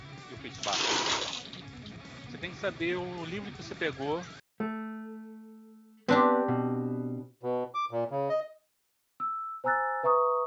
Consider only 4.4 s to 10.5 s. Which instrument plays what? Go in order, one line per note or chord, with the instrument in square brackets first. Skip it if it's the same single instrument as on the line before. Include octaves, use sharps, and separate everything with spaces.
[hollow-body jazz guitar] A3
[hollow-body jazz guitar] B3 [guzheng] C4 D4 G4
[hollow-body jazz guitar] B2
[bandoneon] B2
D6
A#2
C#3
D#5
[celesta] E6
C5 G#5 A#5 E6 F#6 A6
B4 E5 A#5 C#6 D#6